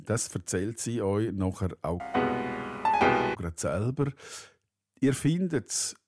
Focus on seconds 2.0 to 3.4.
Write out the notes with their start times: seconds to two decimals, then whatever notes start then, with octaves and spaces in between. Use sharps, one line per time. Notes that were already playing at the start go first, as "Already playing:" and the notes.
Already playing: C2 F5 F#5
2.14 C2 B2 G#3 B3 F#5
2.85 A5
2.94 G#5
3.01 C2 B2 G#3 B3 G5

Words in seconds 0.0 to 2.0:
Das erzählt sie euch nachher auch